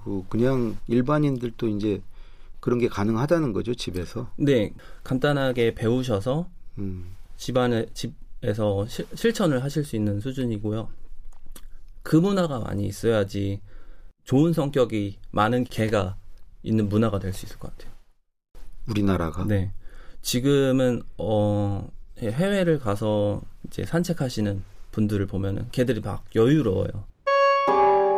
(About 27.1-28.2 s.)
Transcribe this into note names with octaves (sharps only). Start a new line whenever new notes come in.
C#5
G3 G#4 D6